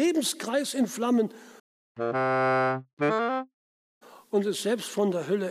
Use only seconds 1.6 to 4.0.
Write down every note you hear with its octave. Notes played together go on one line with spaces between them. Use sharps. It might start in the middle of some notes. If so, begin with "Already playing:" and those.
A#2
C3
D3
A3
A#3
C4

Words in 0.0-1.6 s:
Lebenskreis in Flammen